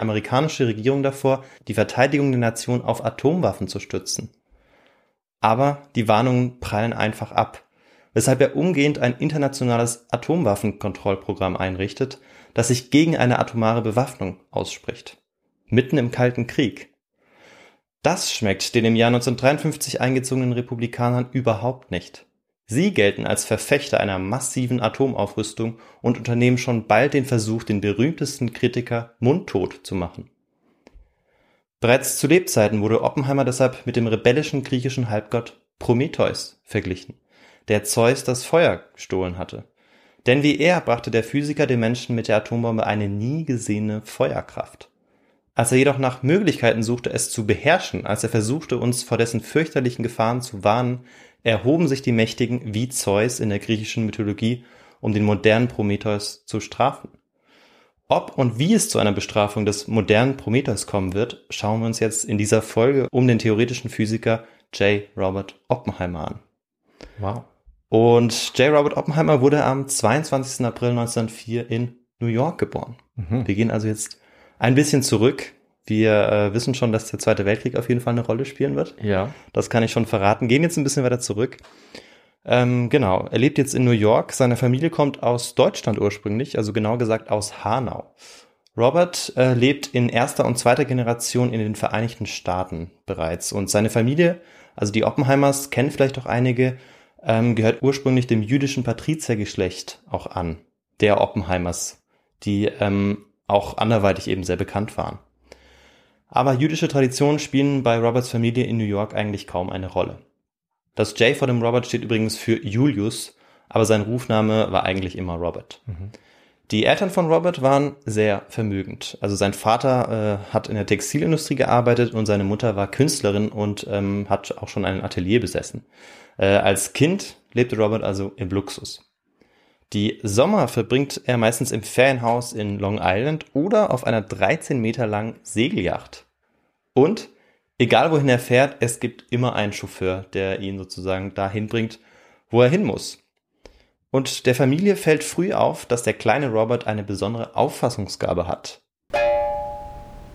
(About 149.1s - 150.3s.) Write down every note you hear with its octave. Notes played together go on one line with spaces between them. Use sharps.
D5 F5 G#5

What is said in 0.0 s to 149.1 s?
amerikanische Regierung davor, die Verteidigung der Nation auf Atomwaffen zu stützen. Aber die Warnungen prallen einfach ab, weshalb er umgehend ein internationales Atomwaffenkontrollprogramm einrichtet, das sich gegen eine atomare Bewaffnung ausspricht. Mitten im Kalten Krieg. Das schmeckt den im Jahr 1953 eingezogenen Republikanern überhaupt nicht. Sie gelten als Verfechter einer massiven Atomaufrüstung und unternehmen schon bald den Versuch, den berühmtesten Kritiker mundtot zu machen. Bereits zu Lebzeiten wurde Oppenheimer deshalb mit dem rebellischen griechischen Halbgott Prometheus verglichen, der Zeus das Feuer gestohlen hatte. Denn wie er brachte der Physiker den Menschen mit der Atombombe eine nie gesehene Feuerkraft. Als er jedoch nach Möglichkeiten suchte, es zu beherrschen, als er versuchte, uns vor dessen fürchterlichen Gefahren zu warnen, erhoben sich die Mächtigen wie Zeus in der griechischen Mythologie, um den modernen Prometheus zu strafen. Ob und wie es zu einer Bestrafung des modernen Prometheus kommen wird, schauen wir uns jetzt in dieser Folge um den theoretischen Physiker J. Robert Oppenheimer an. Wow. Und J. Robert Oppenheimer wurde am 22. April 1904 in New York geboren. Mhm. Wir gehen also jetzt ein bisschen zurück wir äh, wissen schon, dass der Zweite Weltkrieg auf jeden Fall eine Rolle spielen wird. Ja. Das kann ich schon verraten. Gehen jetzt ein bisschen weiter zurück. Ähm, genau, er lebt jetzt in New York. Seine Familie kommt aus Deutschland ursprünglich, also genau gesagt aus Hanau. Robert äh, lebt in erster und zweiter Generation in den Vereinigten Staaten bereits. Und seine Familie, also die Oppenheimers, kennen vielleicht auch einige, ähm, gehört ursprünglich dem jüdischen Patriziergeschlecht auch an, der Oppenheimers, die ähm, auch anderweitig eben sehr bekannt waren. Aber jüdische Traditionen spielen bei Roberts Familie in New York eigentlich kaum eine Rolle. Das J vor dem Robert steht übrigens für Julius, aber sein Rufname war eigentlich immer Robert. Mhm. Die Eltern von Robert waren sehr vermögend. Also sein Vater äh, hat in der Textilindustrie gearbeitet und seine Mutter war Künstlerin und ähm, hat auch schon ein Atelier besessen. Äh, als Kind lebte Robert also im Luxus. Die Sommer verbringt er meistens im Ferienhaus in Long Island oder auf einer 13 Meter langen Segelyacht. Und egal wohin er fährt, es gibt immer einen Chauffeur, der ihn sozusagen dahin bringt, wo er hin muss. Und der Familie fällt früh auf, dass der kleine Robert eine besondere Auffassungsgabe hat.